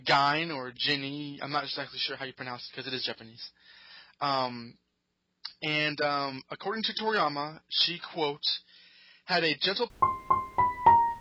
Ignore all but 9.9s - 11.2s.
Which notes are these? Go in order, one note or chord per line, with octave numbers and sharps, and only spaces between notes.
C6
C6
B5
A#5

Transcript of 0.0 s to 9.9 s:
Gine or Ginny. I'm not exactly sure how you pronounce it because it is Japanese. Um, and um, according to Toriyama, she quote had a gentle